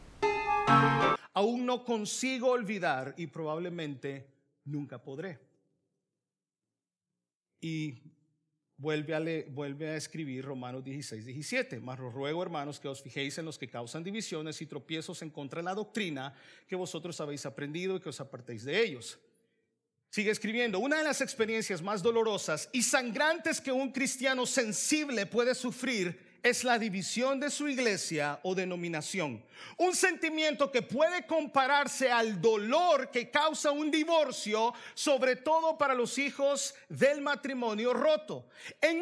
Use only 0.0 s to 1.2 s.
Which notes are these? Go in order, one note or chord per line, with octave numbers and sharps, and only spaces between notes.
G#4 A5
G#5 D6
C#3 F3 A#3 G#5 C#6 E6 G6
A4 C6
D#3 G3 G4 A4 C5 D6